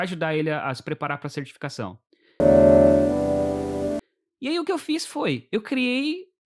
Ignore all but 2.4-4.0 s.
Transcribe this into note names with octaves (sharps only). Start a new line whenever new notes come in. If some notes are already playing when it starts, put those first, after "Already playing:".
Already playing: E2 D3 F#3 A3 D4
E2 C3 G3 B3
A3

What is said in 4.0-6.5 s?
E aí o que eu fiz foi, eu criei,